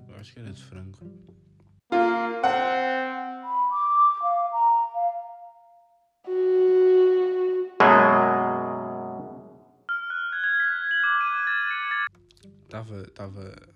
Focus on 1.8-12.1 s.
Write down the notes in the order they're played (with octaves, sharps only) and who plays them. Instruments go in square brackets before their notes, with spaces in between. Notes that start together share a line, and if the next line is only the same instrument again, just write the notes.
[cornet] A#3 [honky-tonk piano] F4
[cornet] C4 [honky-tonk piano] F#5
[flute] B5
D6
F5
A#5
F5
[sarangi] F#4
[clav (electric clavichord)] F#2 B2 F#3 G#3 A#3
[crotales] F6
F#6
G#6
G#6
B6
F#7
D6
D#7
A6
C#7
A6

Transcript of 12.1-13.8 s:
Estava. Estava.